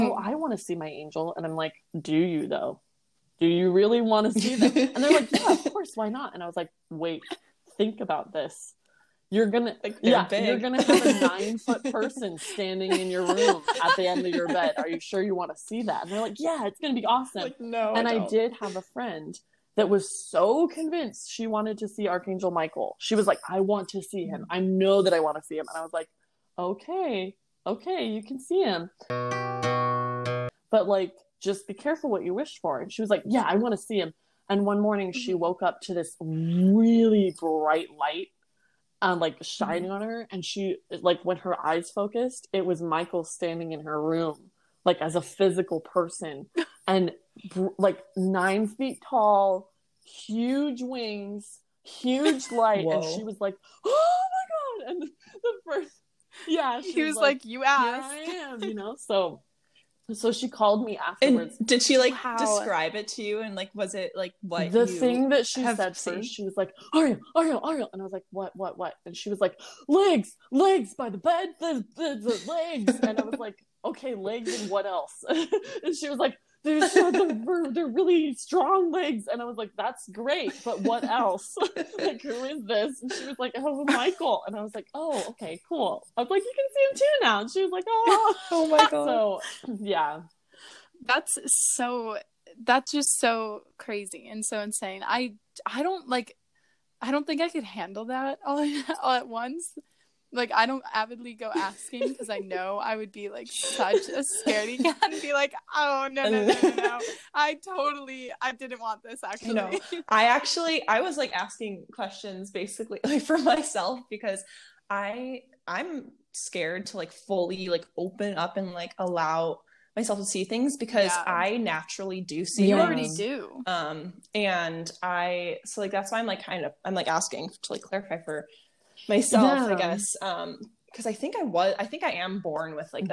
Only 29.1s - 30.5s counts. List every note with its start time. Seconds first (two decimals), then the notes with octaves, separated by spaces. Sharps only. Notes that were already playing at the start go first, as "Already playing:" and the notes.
Already playing: B2 F#4
29.31 G4
29.63 B2 F#4
30.25 B2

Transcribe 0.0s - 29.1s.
"Oh, I want to see my angel," and I'm like, "Do you though? Do you really want to see them?" and they're like, "Yeah, of course, why not?" And I was like, "Wait, think about this." You're gonna, like yeah, big. you're gonna have a nine foot person standing in your room at the end of your bed. Are you sure you want to see that? And they're like, yeah, it's gonna be awesome. Like, no, and I, I did have a friend that was so convinced she wanted to see Archangel Michael. She was like, I want to see him. I know that I want to see him. And I was like, okay, okay, you can see him,